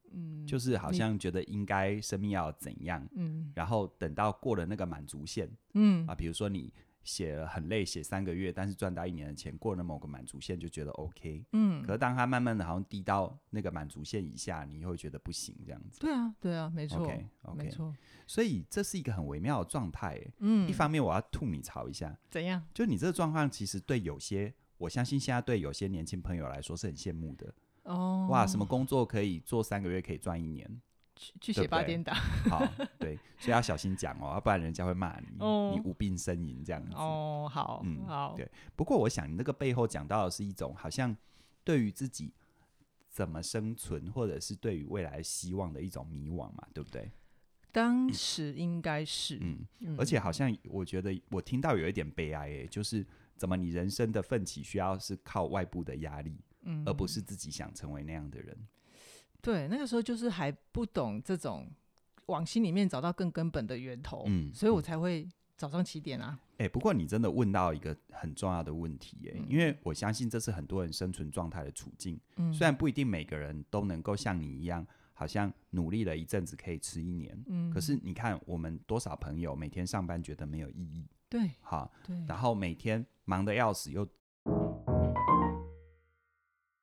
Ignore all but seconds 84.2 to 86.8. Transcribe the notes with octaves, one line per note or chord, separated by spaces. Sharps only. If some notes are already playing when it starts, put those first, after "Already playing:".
B1 A2 E3 G#3
F#1 E2 B2
B5
D#2 D3 F3 C6
A#5